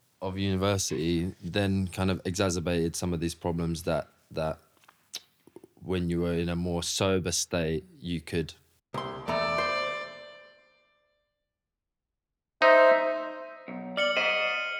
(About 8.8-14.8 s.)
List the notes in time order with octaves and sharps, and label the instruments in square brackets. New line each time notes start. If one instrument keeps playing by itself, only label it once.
[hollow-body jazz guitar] C2 C6
[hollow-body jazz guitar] E2 A3 A#5 [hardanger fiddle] D5
[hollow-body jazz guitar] C5 C6
[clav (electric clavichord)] D#4 [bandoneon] C5 E5
[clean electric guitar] B1
[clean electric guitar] D5 [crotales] F6 C#7 F#7
[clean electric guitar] C5 D#5 [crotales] D#7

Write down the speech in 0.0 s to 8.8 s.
of university then kind of exacerbated some of these problems that that when you were in a more sober state you could